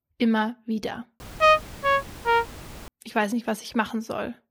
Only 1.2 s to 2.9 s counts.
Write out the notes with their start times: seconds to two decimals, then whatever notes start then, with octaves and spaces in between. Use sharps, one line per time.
1.41 D#5
1.84 C#5
2.26 A#4